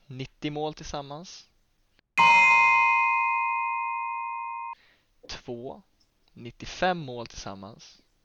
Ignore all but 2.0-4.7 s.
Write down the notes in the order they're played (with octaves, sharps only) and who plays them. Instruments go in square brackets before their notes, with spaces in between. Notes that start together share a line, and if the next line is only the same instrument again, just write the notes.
[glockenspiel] A#5 C6 C7 D#7